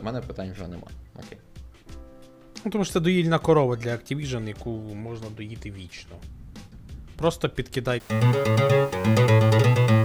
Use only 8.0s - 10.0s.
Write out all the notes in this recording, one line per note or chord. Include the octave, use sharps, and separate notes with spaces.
A2
B2
C#3
A2
C#3
C#3
F#2
A2
B2
A2
A2
A2
C#3
B2
B2
A2